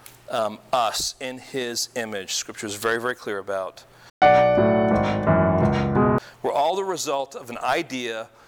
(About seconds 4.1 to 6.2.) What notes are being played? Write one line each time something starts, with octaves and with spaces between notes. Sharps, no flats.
B1 D5 F#5
A2 F#3
G#1
F#2 E3
C#2
B2 G#3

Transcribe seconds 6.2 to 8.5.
We're all the result of an idea,